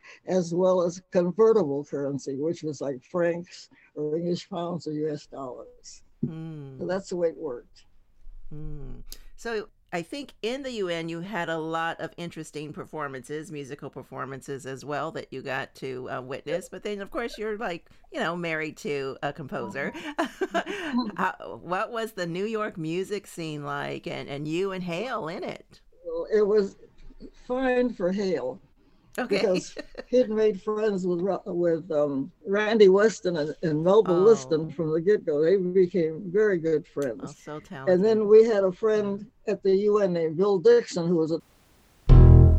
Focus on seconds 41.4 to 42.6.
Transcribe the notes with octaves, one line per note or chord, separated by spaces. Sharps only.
E1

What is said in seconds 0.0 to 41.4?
as well as convertible currency, which was like francs or English pounds or US dollars. Mm. So that's the way it worked. Mm. So I think in the UN you had a lot of interesting performances, musical performances as well that you got to uh, witness. But then, of course, you're like, you know, married to a composer. How, what was the New York music scene like, and, and you and Hale in it? Well, it was fine for Hale Okay. because he'd made friends with with um, Randy Weston and, and Melba Oh. Liston from the get go. They became very good friends. oh, so talented. And then we had a friend at the UN named Bill Dixon, who was a